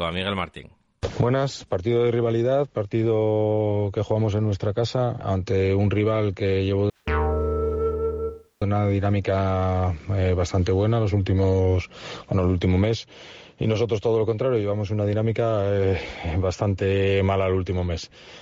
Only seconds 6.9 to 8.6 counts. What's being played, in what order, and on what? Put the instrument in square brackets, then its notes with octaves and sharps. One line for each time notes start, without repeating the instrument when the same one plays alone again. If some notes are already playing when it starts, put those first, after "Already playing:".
[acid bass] D#2 [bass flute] A4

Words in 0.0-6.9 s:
a Miguel Martín. Buenas, partido de rivalidad, partido que jugamos en nuestra casa ante un rival que llevó